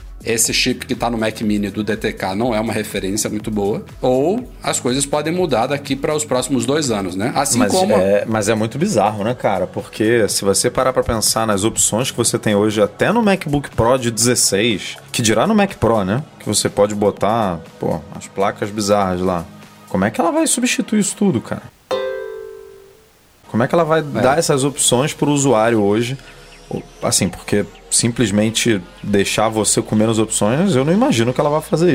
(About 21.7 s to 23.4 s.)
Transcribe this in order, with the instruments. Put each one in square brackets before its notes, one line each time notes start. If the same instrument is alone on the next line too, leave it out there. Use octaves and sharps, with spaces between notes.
[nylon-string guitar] G4 A4 B4 [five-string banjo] C5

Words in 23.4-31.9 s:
Como é que ela vai dar essas opções pro usuário hoje? Assim, porque simplesmente deixar você com menos opções, eu não imagino que ela vai fazer